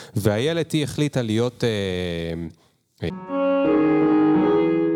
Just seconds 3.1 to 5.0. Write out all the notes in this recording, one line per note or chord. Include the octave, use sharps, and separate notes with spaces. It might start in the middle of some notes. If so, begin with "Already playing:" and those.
Already playing: F#3
C#4
D#3 G#4
D#3
F#3
E3 G#4